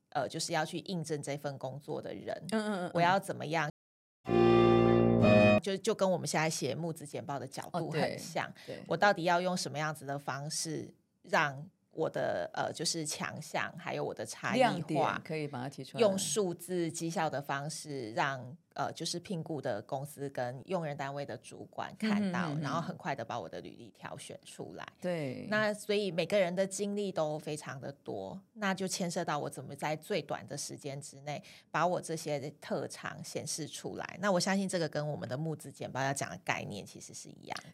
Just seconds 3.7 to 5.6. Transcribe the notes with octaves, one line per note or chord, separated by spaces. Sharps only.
A#1 F4 G4
G#2 D#5